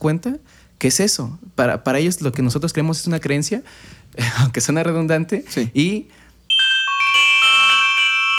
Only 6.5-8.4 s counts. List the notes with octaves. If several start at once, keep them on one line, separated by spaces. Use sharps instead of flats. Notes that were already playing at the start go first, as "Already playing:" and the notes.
Already playing: E7 G7
G6
C#6
D7
E7
C#6 D7 F#7
E6 E7 G7
G6 D7 F#7
G6 D7 F#7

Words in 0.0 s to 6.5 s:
cuenta que es eso. Para, para ellos, lo que nosotros creemos es una creencia, aunque suena redundante, Sí. y,